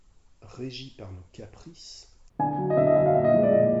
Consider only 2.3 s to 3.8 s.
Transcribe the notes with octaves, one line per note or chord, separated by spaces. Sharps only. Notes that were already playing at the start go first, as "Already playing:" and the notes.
D3 G#5
F#3
D#5
D3 E5
D#5
F#3 E5
F5
A#2 E5
D#5
F3 G#3
D5
A#2 D#5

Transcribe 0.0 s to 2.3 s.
régis par nos caprices,